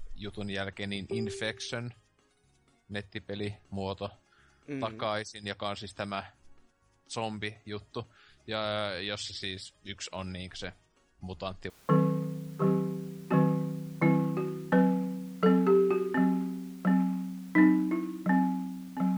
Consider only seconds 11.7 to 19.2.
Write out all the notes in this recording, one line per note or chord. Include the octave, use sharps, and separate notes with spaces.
D#3 F#3 C4 A4
D#3 F#3 C4 G4
D#3 F#3 C4 F#4
D#3 F#3 C4 E4
F#4
F#3 C4 B4
F#3 C4 A4
G4
F#4
F#3 C4
F#3 C4
F#3 C4 D#4
E4
F#3 C4
F#3 C4